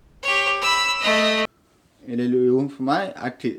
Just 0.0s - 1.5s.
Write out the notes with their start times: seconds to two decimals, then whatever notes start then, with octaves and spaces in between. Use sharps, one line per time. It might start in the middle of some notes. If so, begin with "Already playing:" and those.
0.23 G4 C#5
0.62 B5 E6
1.00 A3 D#5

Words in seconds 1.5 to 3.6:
mm. Religion for meg er,